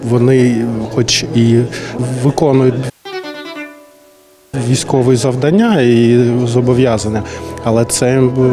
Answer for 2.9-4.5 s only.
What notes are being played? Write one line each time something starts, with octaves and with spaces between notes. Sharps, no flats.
G4
F#4
D4
D4
E4
D4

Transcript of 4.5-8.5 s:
військові завдання і зобов'язання, але це е,